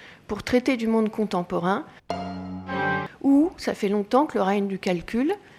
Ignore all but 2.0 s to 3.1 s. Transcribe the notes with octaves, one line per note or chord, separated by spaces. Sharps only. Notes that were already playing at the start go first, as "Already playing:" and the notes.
F#2 F5
D3 G3 C4 C#4 G5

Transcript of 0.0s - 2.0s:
pour traiter du monde contemporain,